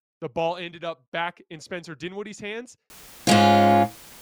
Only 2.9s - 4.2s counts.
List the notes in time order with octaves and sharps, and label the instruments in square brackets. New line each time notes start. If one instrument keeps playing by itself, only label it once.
[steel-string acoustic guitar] G#2 G#3 C#4 F4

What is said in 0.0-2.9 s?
the ball ended up back in Spencer Dinwiddie's hands.